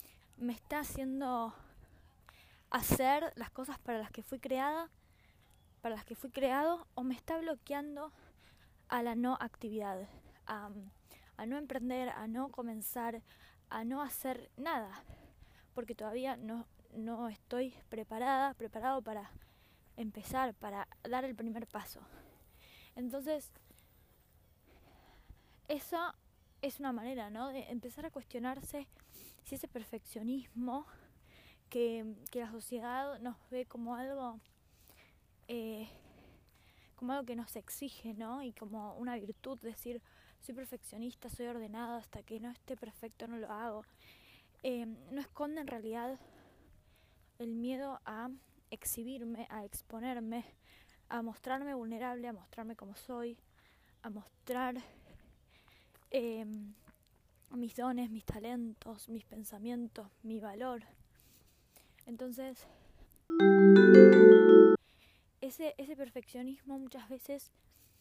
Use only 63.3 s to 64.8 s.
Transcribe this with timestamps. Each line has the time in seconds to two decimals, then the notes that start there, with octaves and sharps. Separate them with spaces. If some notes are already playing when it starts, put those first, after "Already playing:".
Already playing: E4
63.40 G3 G4
63.58 G3
63.76 B3 F#4 A4
63.94 D4 A4 C5
64.12 A3 F#4 A4
64.32 E4
64.49 E4